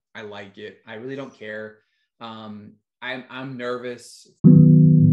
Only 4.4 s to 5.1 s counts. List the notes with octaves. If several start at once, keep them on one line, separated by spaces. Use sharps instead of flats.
D#3 F#3 B3